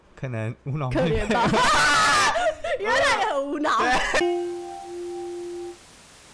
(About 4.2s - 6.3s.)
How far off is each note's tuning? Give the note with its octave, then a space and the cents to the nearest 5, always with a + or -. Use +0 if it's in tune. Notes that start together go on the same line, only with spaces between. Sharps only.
F4 +0 G5 +0